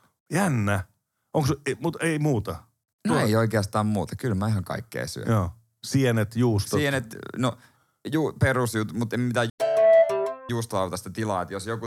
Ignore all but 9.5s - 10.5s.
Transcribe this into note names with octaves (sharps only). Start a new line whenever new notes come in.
D3 E5 G5
A3
D4
G3
C4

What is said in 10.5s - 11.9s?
juustolautasta tilaa. Et jos joku